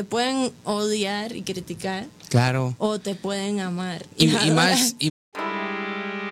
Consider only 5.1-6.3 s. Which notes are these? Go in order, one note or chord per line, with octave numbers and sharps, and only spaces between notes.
D3 G3 G#3 E4